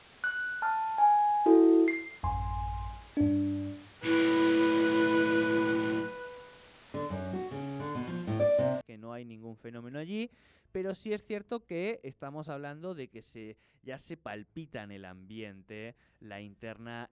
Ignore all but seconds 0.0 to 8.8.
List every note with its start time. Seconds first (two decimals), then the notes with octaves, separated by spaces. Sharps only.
0.24 F#6
0.62 A5 F6
0.98 G#5
1.46 E4 F#4 A4
1.88 C7
2.23 A1 F#2 G#5 C6
3.17 G2 D4
4.03 B1 A2 E4 B4
6.94 D3
7.10 F#2
7.33 F#4
7.51 C#3
7.80 D3
7.95 B2
8.07 F3
8.27 A2
8.40 D5
8.58 C3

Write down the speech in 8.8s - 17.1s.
que no hay ningún fenómeno allí, pero sí es cierto que estamos hablando de que se ya se palpita en el ambiente la interna